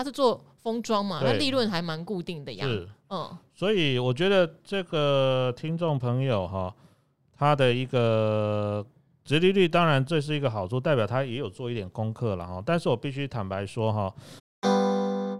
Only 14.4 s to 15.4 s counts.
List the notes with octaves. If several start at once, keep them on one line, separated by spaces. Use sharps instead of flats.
G3 B3 F4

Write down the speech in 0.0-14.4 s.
它是做封装嘛，它利润还蛮固定的呀。是，嗯。所以我觉得这个听众朋友哈，他的一个直利率，当然这是一个好处，代表他也有做一点功课了哈。但是我必须坦白说哈，